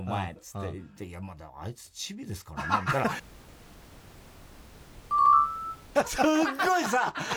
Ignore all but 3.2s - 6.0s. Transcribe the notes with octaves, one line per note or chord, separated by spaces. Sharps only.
D6
C#6
D6
E6